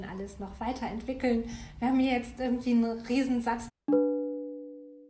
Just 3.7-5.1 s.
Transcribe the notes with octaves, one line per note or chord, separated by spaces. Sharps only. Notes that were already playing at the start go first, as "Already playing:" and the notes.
D4 B4